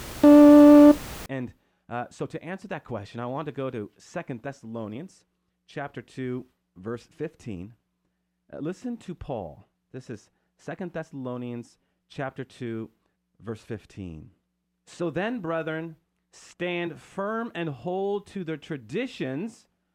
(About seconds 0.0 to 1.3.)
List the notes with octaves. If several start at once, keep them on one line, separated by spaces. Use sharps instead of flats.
D4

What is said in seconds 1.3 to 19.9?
And uh, so to answer that question, I want to go to Second Thessalonians chapter 2, verse 15. Uh, listen to Paul. This is Second Thessalonians chapter 2, verse 15. So then, brethren, stand firm and hold to the traditions